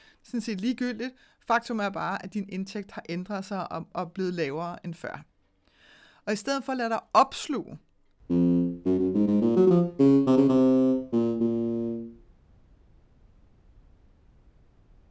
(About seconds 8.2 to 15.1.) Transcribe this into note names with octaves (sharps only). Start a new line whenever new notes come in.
F2
F#2
F#2
G#2
G#2
A#2
F#3
F#3
F3
C#3
C3
C#3
C3
A#2
A#2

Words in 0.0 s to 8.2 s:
Sådan set ligegyldigt. Faktum er bare, at din indtægt har ændret sig og, og blevet lavere end før. Og i stedet for at lade dig opsluge